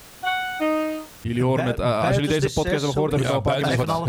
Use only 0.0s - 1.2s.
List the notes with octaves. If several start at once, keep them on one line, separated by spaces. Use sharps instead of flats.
F#5
D#4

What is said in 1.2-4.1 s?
Jullie horen het, eh, als jullie deze podcast zes, hebben gehoord, hebben ze al een paar keer buiten is wat.